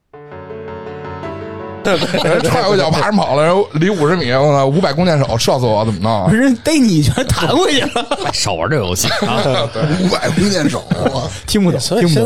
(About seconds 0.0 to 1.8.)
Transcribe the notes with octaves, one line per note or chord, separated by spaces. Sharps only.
D3
F#2
A3
F#2
D3
F#2
G2 E4
A3
F#3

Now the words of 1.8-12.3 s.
人踹我一脚，爬上跑了，然后离五十米，我操，五百弓箭手射死我，怎么弄？人逮你一拳弹回去了，哎 少玩这游戏啊！五百弓箭手，我 听不懂，所以现。